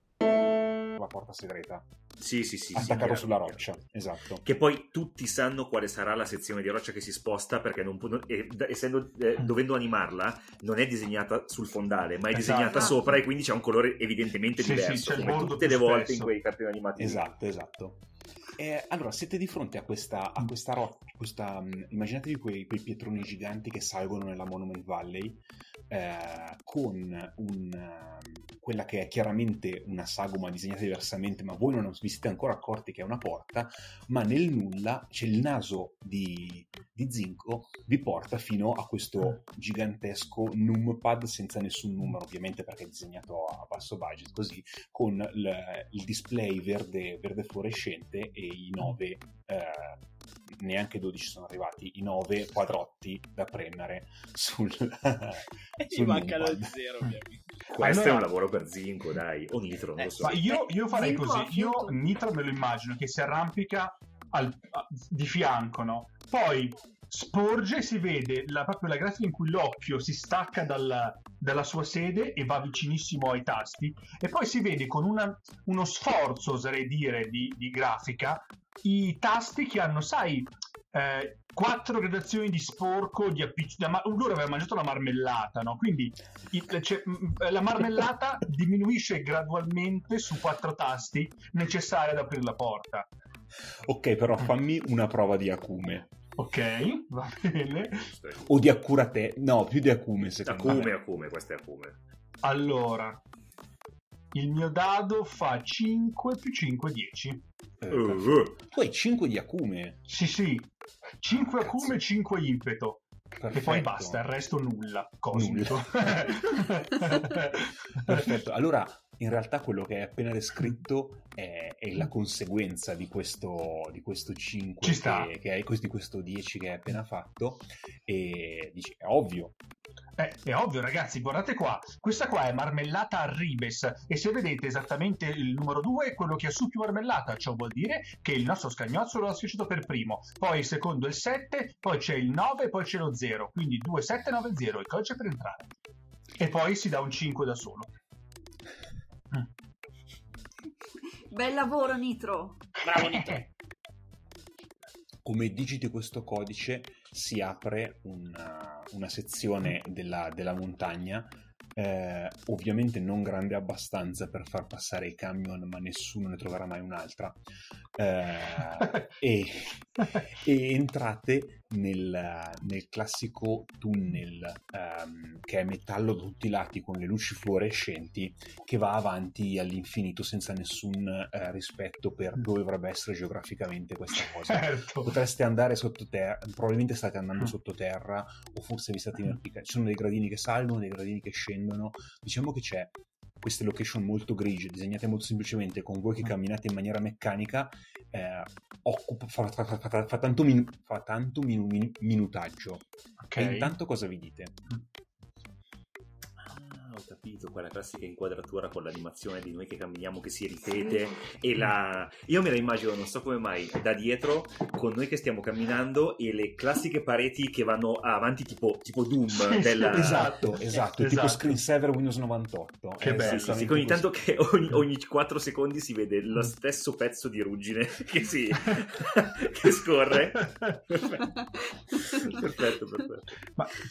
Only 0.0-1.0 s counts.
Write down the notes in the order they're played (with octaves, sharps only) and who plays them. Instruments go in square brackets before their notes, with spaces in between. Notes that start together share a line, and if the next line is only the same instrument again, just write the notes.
[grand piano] A3